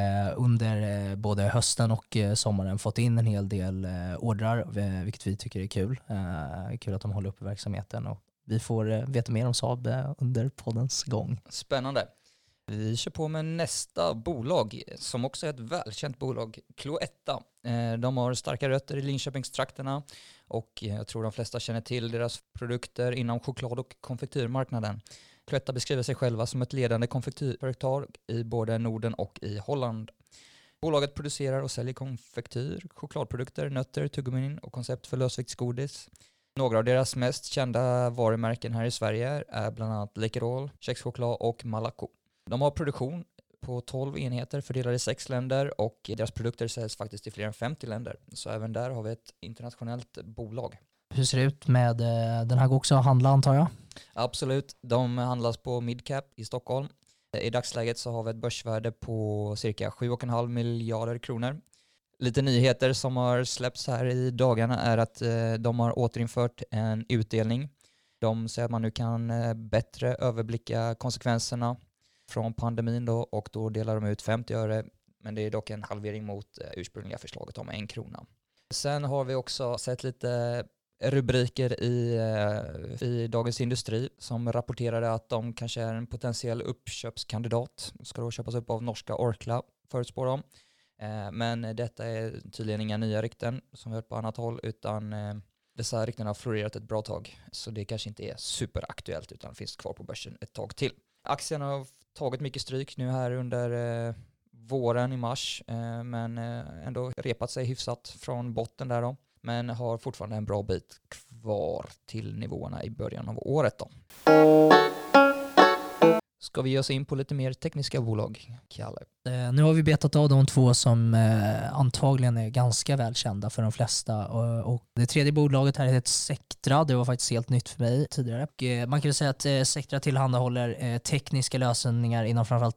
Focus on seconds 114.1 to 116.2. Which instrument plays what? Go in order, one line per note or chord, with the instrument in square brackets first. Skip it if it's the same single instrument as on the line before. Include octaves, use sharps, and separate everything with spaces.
[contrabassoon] D#3 [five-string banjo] C#4
[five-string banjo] F#4 A4 C#5
C#4
F#4 A4 C#5
[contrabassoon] E3 [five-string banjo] A3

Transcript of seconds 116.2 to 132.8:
Ska vi ge oss in på lite mer tekniska bolag, Kalle? Eh, nu har vi betat av de två som eh, antagligen är ganska välkända för de flesta och, och det tredje bolaget här heter Sectra, det var faktiskt helt nytt för mig tidigare. Och, eh, man kan väl säga att eh, Sectra tillhandahåller eh, tekniska lösningar inom framförallt